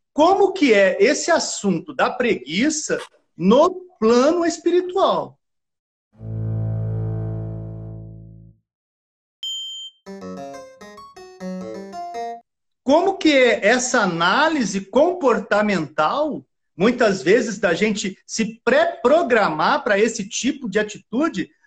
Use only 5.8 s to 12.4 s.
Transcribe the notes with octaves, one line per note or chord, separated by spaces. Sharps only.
A1 A2
G7
G3
F#2
C#3
C5
G#3
C#6
F#4
F#3
A2
G3
F4
A#3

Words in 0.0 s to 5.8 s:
Como que é esse assunto da preguiça no plano espiritual?